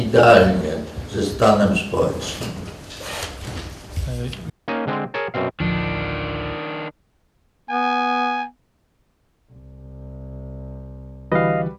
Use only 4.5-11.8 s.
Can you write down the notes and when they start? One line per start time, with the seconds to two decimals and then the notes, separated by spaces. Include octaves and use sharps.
4.68 A#3 C#4 D#4 D#5
4.87 D3 G#3 C4
5.14 G#4 A#4 C#5 A5
5.34 F#2 B2 C4 F5
5.60 A1 D2 D#3 F3 D4
7.70 B3 G#5
9.53 C2
11.32 D3 E3 G3 F#4 B4 D#5 F5